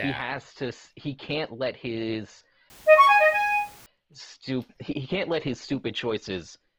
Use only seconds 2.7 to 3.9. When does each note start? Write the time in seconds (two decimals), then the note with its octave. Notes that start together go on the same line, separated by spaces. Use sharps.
2.86 D#5
2.97 C#6
3.09 G#5
3.21 D#5
3.32 G#5